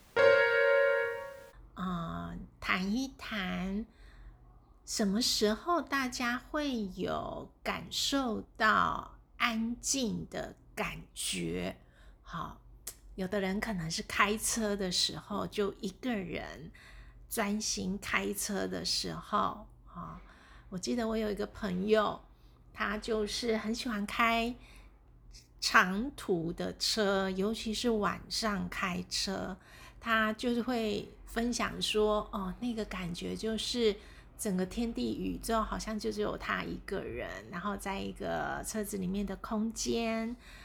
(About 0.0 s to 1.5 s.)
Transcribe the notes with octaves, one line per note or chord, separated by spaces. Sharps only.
A#4 C5 C#5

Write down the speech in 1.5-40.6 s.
啊，谈一谈什么时候大家会有感受到安静的感觉？好，有的人可能是开车的时候，就一个人专心开车的时候。啊，我记得我有一个朋友，他就是很喜欢开长途的车，尤其是晚上开车。他就是会分享说，哦，那个感觉就是整个天地宇宙好像就只有他一个人，然后在一个车子里面的空间